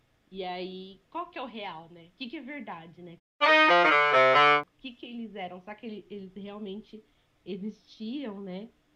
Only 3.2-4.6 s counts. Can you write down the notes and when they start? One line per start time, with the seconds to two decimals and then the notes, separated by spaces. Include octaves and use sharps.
3.41 D4
3.46 D#4
3.69 F3
3.85 D#3
3.90 D3
4.12 C3
4.34 D3